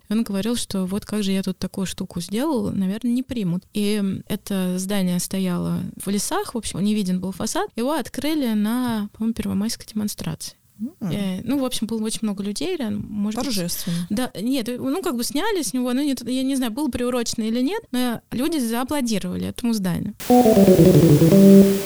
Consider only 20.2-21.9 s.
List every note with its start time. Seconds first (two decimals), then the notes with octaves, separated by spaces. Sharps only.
20.30 B3
20.45 A3
20.56 G3
20.67 F#3
20.79 E3
20.85 F#3
20.95 D3
21.03 E3
21.10 D3
21.21 E3
21.32 G3